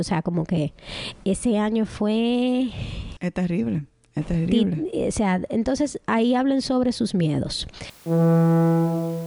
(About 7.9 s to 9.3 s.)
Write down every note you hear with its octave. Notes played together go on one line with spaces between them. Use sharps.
E3